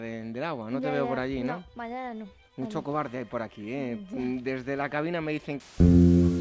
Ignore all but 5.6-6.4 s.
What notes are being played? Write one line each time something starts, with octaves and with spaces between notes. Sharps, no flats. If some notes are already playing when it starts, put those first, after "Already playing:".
F2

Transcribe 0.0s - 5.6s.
del agua. No te veo por allí, ¿no? No, mañana no. Mucho cobarde hay por aquí, ¿eh? Desde la cabina me dicen